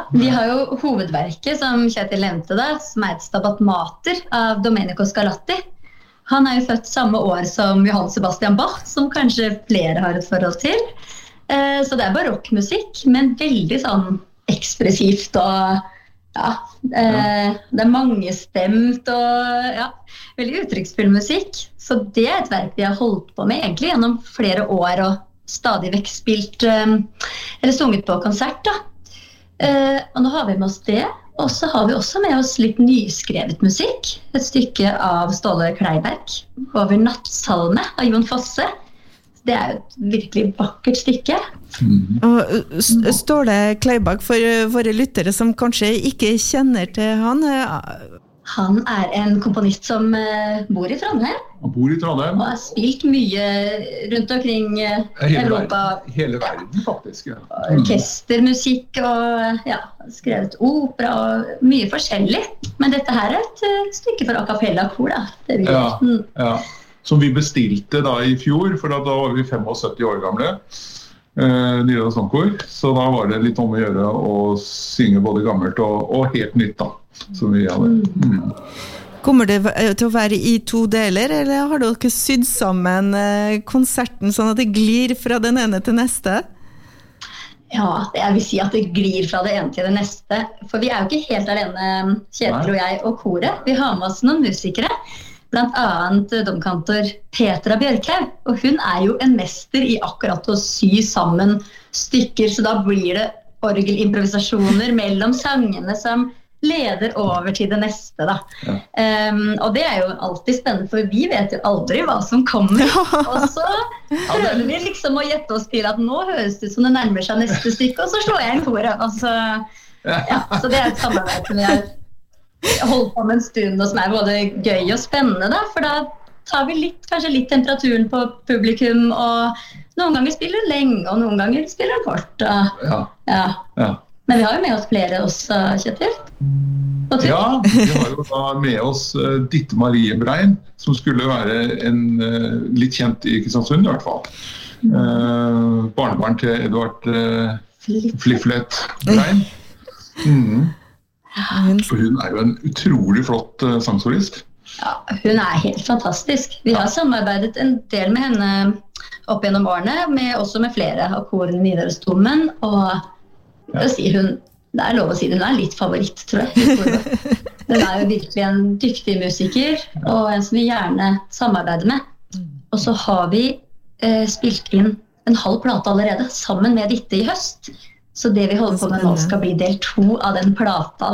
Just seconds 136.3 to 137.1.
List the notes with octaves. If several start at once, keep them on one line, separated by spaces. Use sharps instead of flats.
C#3